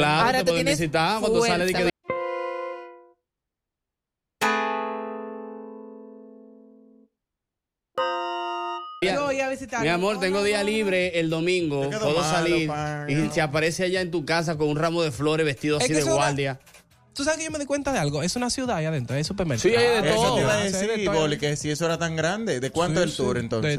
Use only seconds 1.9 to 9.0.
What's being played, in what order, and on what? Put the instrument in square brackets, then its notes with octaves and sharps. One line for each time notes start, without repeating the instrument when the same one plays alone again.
[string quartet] F4 B4 [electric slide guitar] C5
[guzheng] A3 C4 G#4 A4 B4
[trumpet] F4 [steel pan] C5 [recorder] A#5 [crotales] D#6